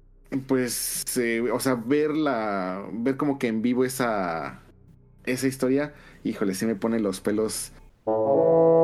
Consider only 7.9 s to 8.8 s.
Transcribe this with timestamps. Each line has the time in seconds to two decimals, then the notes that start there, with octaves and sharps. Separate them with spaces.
8.07 A2
8.26 C#3
8.35 E3